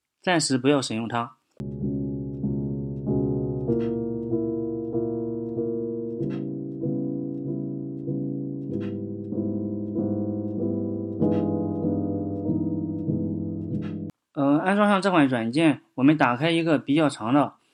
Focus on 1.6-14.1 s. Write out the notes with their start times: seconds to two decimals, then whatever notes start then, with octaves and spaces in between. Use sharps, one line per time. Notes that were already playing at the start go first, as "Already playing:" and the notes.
Already playing: C#2 B2 G#3 C#4
1.80 C#2 B2 G#3 C#4
2.43 C#2 B2 G#3 C#4
3.06 C#2 B2 G#3 C#4
3.68 A#2 A#3 E4
4.30 A#2 A#3 E4
4.93 A#2 A#3 E4
5.55 A#2 A#3 E4
6.18 C#3 G3 B3 E4
6.81 C#3 G3 B3 E4
7.44 C#3 G3 B3 E4
8.07 C#3 G3 B3 E4
8.69 G#2 G3 B3 E4
9.32 G#2 G3 B3 E4
9.95 G#2 G3 B3 E4
10.58 G#2 G3 B3 E4
11.20 G2 E3 G#3 B3 D#4
11.83 G2 E3 G#3 B3 D#4
12.45 G2 E3 G#3 B3 D#4
13.08 G2 E3 G#3 B3 D#4
13.71 G2 E3 G#3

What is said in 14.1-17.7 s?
呃，安装上这款软件，我们打开一个比较长的、